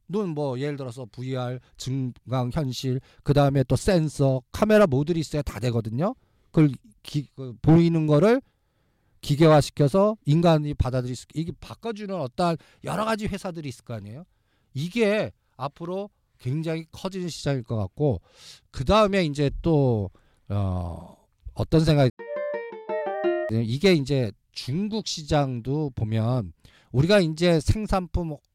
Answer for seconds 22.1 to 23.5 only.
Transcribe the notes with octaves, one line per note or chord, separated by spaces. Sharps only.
A#4
D5
C5
A#4
A4
A4 D#5
G4 D5
D#5
F4